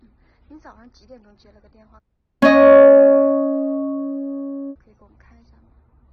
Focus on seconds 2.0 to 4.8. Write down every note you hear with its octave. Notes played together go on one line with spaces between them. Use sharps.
C#4 D#5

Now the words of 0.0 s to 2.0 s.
嗯，你早上几点钟接了个电话？